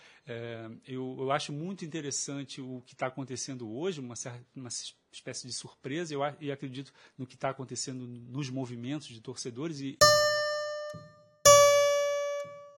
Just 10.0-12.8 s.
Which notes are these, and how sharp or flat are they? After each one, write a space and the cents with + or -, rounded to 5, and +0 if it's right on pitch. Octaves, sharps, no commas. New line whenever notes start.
D5 +30
D5 -40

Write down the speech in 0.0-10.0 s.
É, eu, eu, acho muito interessante o que está acontecendo hoje, uma, certa, uma espécie de surpresa, eu, e acredito no que está acontecendo nos movimentos de torcedores, e